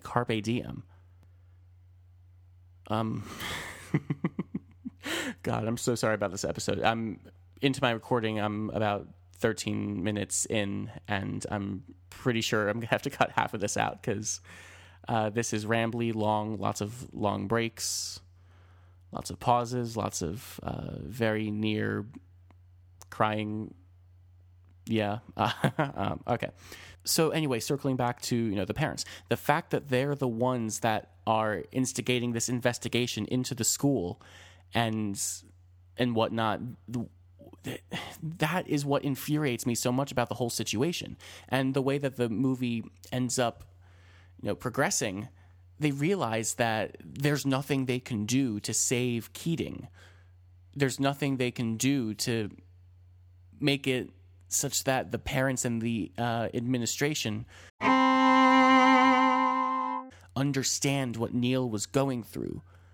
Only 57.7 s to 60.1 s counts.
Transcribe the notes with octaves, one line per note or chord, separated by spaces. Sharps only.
C4 A5 B5 C6